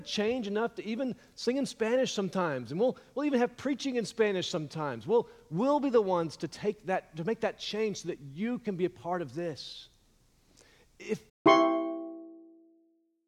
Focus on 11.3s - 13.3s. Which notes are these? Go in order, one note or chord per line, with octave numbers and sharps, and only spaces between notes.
E4 G4 C6 C#6